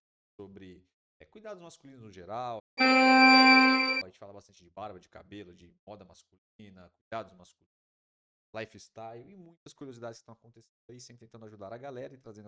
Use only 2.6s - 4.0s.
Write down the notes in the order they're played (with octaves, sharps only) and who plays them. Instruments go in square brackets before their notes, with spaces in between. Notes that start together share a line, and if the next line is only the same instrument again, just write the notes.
[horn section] C4 [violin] D7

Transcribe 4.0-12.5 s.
A gente fala bastante de barba, de cabelo, de moda masculina, cuidados masculinos, lifestyle e muitas curiosidades que estão acontecendo aí, sempre tentando ajudar a galera e trazendo